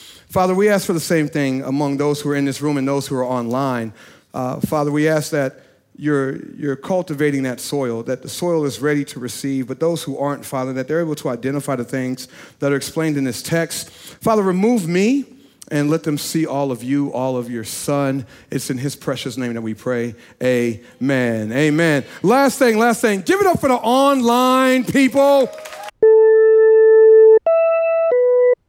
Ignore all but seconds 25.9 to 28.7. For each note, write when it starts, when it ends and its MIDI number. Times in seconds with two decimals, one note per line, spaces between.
26.03 27.37 69
27.46 28.10 76
28.11 28.53 71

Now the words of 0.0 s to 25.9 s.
Father, we ask for the same thing among those who are in this room and those who are online. Uh, Father, we ask that you're, you're cultivating that soil, that the soil is ready to receive, but those who aren't, Father, that they're able to identify the things that are explained in this text. Father, remove me and let them see all of you, all of your son. It's in his precious name that we pray. Amen. Amen. Last thing, last thing. Give it up for the online people.